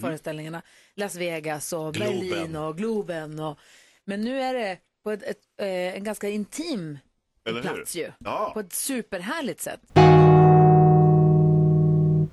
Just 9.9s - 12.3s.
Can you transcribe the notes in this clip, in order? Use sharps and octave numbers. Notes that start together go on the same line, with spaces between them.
G2 D#3 F#4 F5 F#5 G#5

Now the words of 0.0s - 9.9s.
föreställningarna. Las Vegas och Globen. Berlin och Globen. Och... Men nu är det på ett, ett, eh, en ganska intim Eller hur? plats ju. Ja. På ett superhärligt sätt.